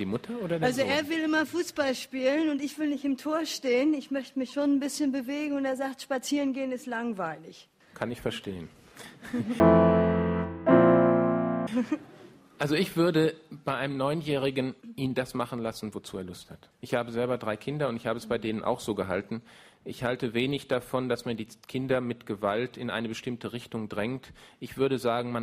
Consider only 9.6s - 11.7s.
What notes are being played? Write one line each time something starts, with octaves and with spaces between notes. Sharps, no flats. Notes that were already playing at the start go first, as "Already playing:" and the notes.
Already playing: F2 E3 A3 C4 E4
A#2 F3 C4 E4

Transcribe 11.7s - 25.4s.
Also ich würde bei einem Neunjährigen ihn das machen lassen, wozu er Lust hat. Ich habe selber drei Kinder und ich habe es bei denen auch so gehalten. Ich halte wenig davon, dass man die Kinder mit Gewalt in eine bestimmte Richtung drängt. Ich würde sagen, man